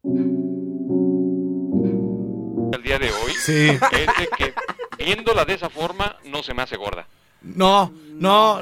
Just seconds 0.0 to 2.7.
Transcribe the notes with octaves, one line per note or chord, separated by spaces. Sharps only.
C3 F#3 C#4
C3 F#3 C#4
C2 A#2 F#3 A#3
A#2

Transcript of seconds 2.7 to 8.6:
al día de hoy Sí. es de que viéndola de esa forma no se me hace gorda. No, no,